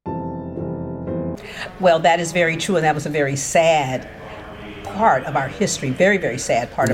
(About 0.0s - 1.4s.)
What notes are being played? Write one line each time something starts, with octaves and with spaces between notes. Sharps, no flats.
F1 E2 E3 G3 C4 A5
F1 E2 E3 G3 C4
F1 E2 E3 G3 C4 C5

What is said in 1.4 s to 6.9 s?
Well, that is very true, and that was a very sad part of our history, very, very sad part yeah.